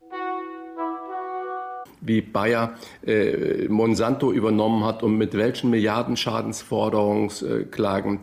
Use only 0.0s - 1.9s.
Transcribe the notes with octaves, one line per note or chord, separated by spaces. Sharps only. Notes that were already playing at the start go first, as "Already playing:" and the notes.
Already playing: E4 B4 F#5
E4 F#4 B4 F#5
E4 B4 F#5 D6
F#4
B4 F#5 D6